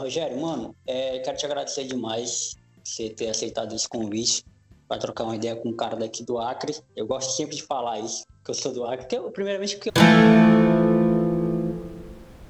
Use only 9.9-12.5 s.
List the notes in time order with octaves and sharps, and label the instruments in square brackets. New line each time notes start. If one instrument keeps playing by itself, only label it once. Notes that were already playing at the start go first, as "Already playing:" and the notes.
[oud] E3 F3 A3